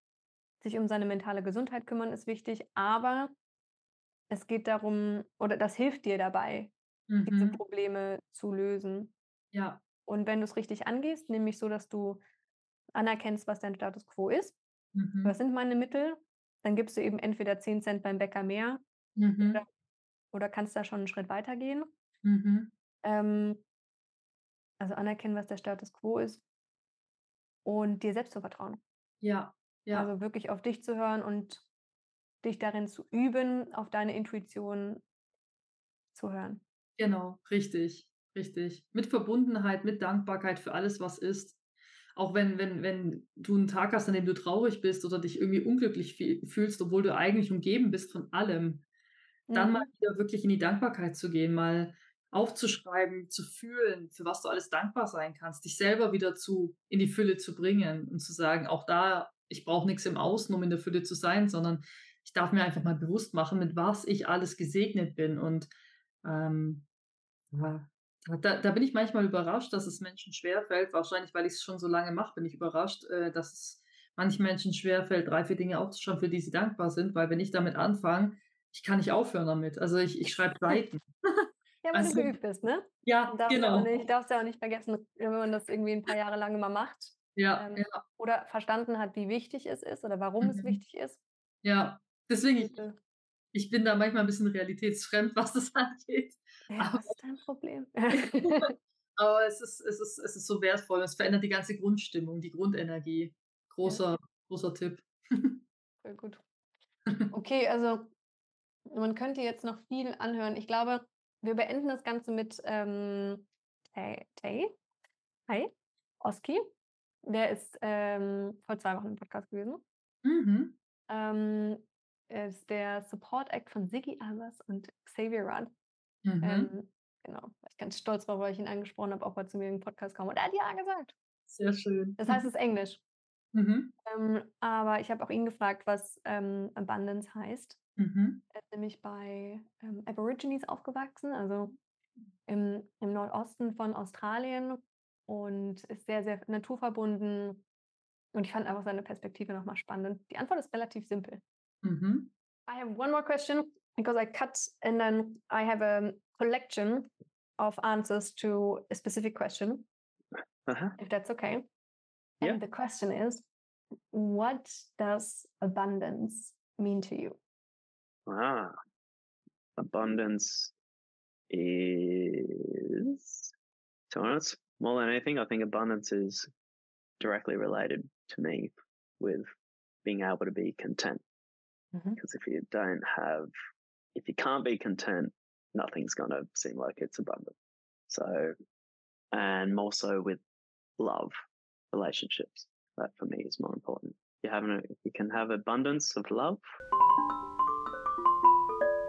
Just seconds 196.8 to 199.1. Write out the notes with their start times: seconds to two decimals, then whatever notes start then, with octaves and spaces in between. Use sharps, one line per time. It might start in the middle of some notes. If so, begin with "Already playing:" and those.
Already playing: C5
196.92 G4 C6
197.00 B5
197.10 C6
197.18 D4
197.30 E6
197.43 G4
197.59 C6
197.67 A4 D6
197.86 E6
197.93 C5
198.06 D6
198.18 F4
198.25 C6
198.43 F4 B5
198.69 A4
198.81 D5